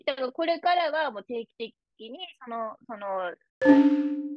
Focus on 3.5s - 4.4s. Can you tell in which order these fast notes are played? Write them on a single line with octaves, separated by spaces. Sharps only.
C5 D4 C#4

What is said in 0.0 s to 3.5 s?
だから、これからはもう定期的に、その、その、